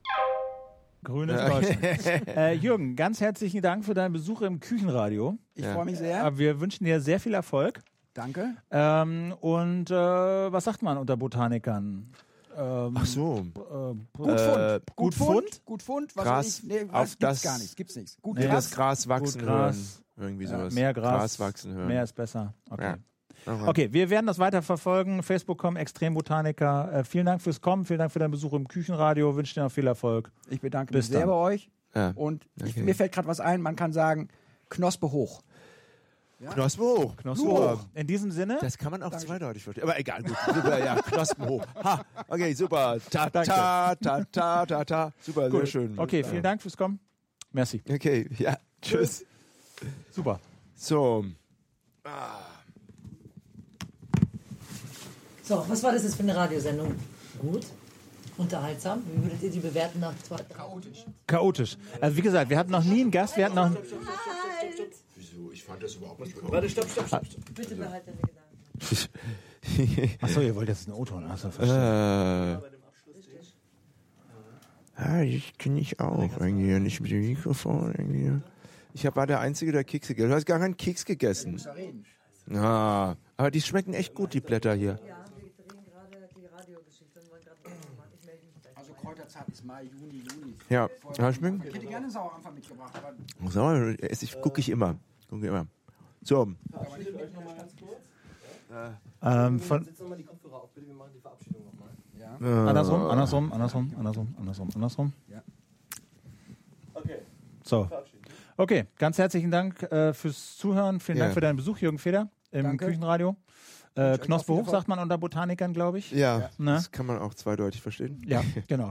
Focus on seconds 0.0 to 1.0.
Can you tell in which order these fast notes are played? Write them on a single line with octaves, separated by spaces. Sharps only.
C6 G5 D#5 C5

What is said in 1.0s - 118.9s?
Grünes Deutschland. äh, Jürgen, ganz herzlichen Dank für deinen Besuch im Küchenradio. Ich Ja. freue mich sehr. Aber wir wünschen dir sehr viel Erfolg. Danke. Ähm, und äh, was sagt man unter Botanikern? Ähm, Ach so. Gut Äh, Fund. gut Fund? Gut Fund. Was Gras ich, nee, auf was, gibt's das- gar nicht. Gibt's nichts. Gut Nee, Gras. das Gras wachsen Gut Gras. hören. Irgendwie Ja, sowas. mehr Gras, Gras wachsen hören. Mehr ist besser. Okay. Ja. Aha. Okay, wir werden das weiter verfolgen. Facebook.com, Extrembotaniker. Äh, vielen Dank fürs Kommen, vielen Dank für deinen Besuch im Küchenradio. Wünsche dir noch viel Erfolg. Ich bedanke Bis mich sehr dann. bei euch. Ja. Und ich, Okay. mir fällt gerade was ein. Man kann sagen, Knospe hoch. Knospen hoch. Knospen Super. In diesem Sinne, Das kann man auch zweideutig verstehen. Aber egal, gut. Super, ja, Knospen hoch. Ha, okay, super. Ta, ta, ta, ta, ta, ta. Super, sehr schön. okay, vielen Dank fürs Kommen. Merci. Okay, ja, tschüss. Super. So, So, was war das jetzt für eine Radiosendung? Gut? Unterhaltsam? Wie würdet ihr die bewerten nach zwei, drei? Chaotisch. Chaotisch. Also wie gesagt, wir hatten noch nie einen Gast, wir hatten noch wieso? Ich fand das überhaupt nicht Warte, stopp, stopp, stopp. stopp. Bitte behalte deine Gedanken. Achso, ihr wollt jetzt einen O-Ton. Achso, äh, verstehe. ja, ich kenne ich auch irgendwie. Nicht mit dem Mikrofon irgendwie. Ich hab, war der Einzige, der Kekse gegessen. Du hast gar keinen Keks gegessen. Ah, aber die schmecken echt gut, die Blätter hier. Ja, wir drehen gerade die Radiogeschichte und wollen gerade weitermachen. Ich melde mich gleich. Also Kräuterzart ist Mai, Juni, Juli. Ja, ja schmecken. Ich hätte gerne einen Sauerampfer mitgebracht, aber So, esse ich, gucke ich immer. Gucke immer. So, Ähm, von, Setz nochmal die Kopfhörer auf, bitte. Wir machen die Verabschiedung nochmal. äh, andersrum, andersrum, andersrum, andersrum, andersrum, andersrum. Okay, So. Okay, ganz herzlichen Dank äh, fürs Zuhören. Vielen Ja. Dank für deinen Besuch, Jürgen Feder, im Danke. Küchenradio. Äh, euch Knospe noch hoch, sagt man unter Botanikern, glaube ich. ja, Ne? das kann man auch zweideutig verstehen. Ja, genau.